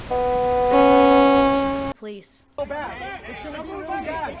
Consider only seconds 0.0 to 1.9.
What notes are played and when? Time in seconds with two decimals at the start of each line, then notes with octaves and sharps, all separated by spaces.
0.11 B3
0.72 C#4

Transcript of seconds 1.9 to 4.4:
police So bad. It's gonna be really bad.